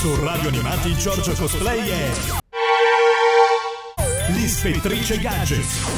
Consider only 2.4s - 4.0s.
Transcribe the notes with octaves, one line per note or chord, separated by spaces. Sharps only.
A#4 G5 A5 B5 C#6